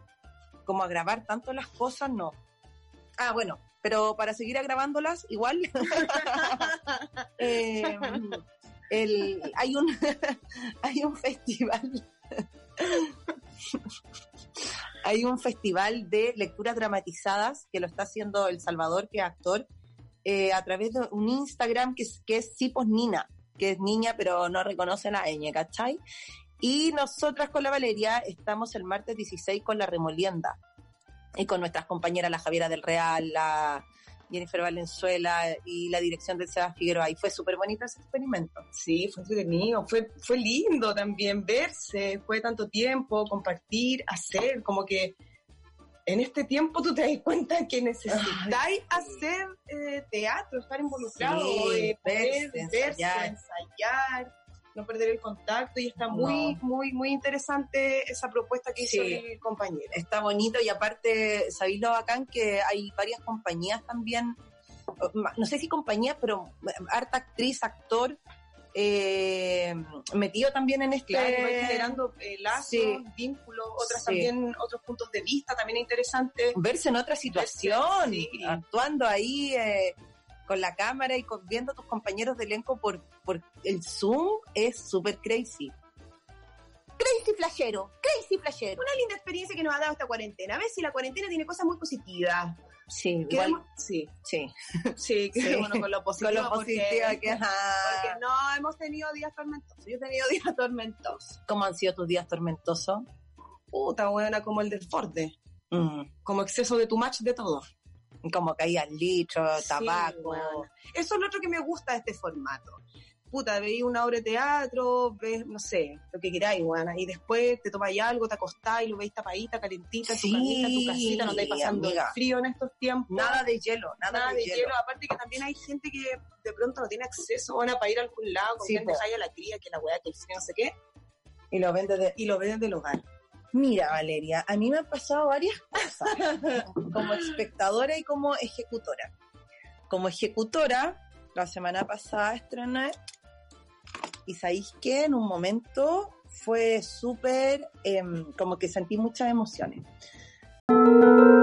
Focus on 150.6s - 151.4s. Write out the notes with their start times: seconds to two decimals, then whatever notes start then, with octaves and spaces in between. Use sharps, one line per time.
150.69 B3 A4
150.86 A#4
151.01 B3 A4 B4
151.18 A#4 C5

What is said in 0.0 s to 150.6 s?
Como agravar tanto las cosas, no. Ah, bueno, pero para seguir agravándolas, igual. eh, el, hay un hay un festival. hay un festival de lecturas dramatizadas que lo está haciendo El Salvador, que es actor, eh, a través de un Instagram que es, que es Nina, que es niña pero no reconoce la ñ, ¿cachai? Y nosotras con la Valeria estamos el martes 16 con la Remolienda y con nuestras compañeras, la Javiera del Real, la Jennifer Valenzuela y la dirección de Sebas Figueroa. Y fue súper bonito ese experimento. Sí, fue entretenido, fue, fue lindo también verse, fue tanto tiempo, compartir, hacer, como que en este tiempo tú te das cuenta que necesitáis hacer eh, teatro, estar involucrado, Sí, eh, poder verse, verse, ensayar. ensayar. No perder el contacto y está muy, No. muy, muy interesante esa propuesta que hizo Sí. el compañero. está bonito y aparte, ¿sabéis lo bacán? Que hay varias compañías también, no sé si compañías, pero harta actriz, actor, eh, metido también en este... Claro, generando eh, lazos, Sí. vínculos, otras Sí. también, otros puntos de vista también interesantes. verse en otra situación, sí. actuando ahí eh, con la cámara y con- viendo a tus compañeros de elenco por, por el Zoom es súper crazy. Crazy flashero, crazy flashero. Una linda experiencia que nos ha dado esta cuarentena. A ver si la cuarentena tiene cosas muy positivas. Sí, igual, sí, sí. sí, quedémonos con lo positivo. Con lo porque- positivo que ajá. Porque no hemos tenido días tormentosos. Yo he tenido días tormentosos. ¿Cómo han sido tus días tormentosos? Puta buena como el del Forde. Mm, Como exceso de tu match de todo. Como caía litro, Sí, tabaco. weona. Eso es lo otro que me gusta de este formato. Puta, veis una obra de teatro, ves, no sé, lo que queráis, weona, y después te tomáis algo, te acostáis, lo veis tapadita, calentita, en tu Sí, camita, tu casita, no estáis pasando amiga. frío en estos tiempos. Nada de hielo, nada, Nada de, de hielo. hielo. Aparte que también hay gente que de pronto no tiene acceso, bueno, para ir a algún lado, con Sí, quien dejáis a la cría, que la weá, que el frío, no sé qué, Y lo vendes de... y lo ves desde el hogar. Mira, Valeria, a mí me han pasado varias cosas, como espectadora y como ejecutora. Como ejecutora, la semana pasada estrené, y sabéis que en un momento fue súper, em, como que sentí muchas emociones.